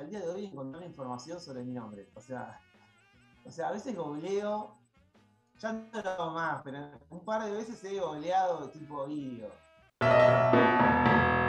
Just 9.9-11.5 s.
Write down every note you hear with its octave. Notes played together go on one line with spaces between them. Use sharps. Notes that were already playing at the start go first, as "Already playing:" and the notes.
B1 E5
D#5
E5
B1
B2
E1
E1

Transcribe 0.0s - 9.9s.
el día de hoy encontrar información sobre mi nombre. O sea, o sea a veces googleo, ya no lo hago más, pero un par de veces he googleado tipo vídeo.